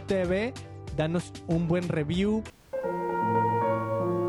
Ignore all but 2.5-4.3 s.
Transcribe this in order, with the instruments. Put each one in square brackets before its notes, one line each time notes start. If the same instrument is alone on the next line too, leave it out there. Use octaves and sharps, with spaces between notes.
[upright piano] C5
F3 A#4
A#4
A2
A#4
A2 C#5
F3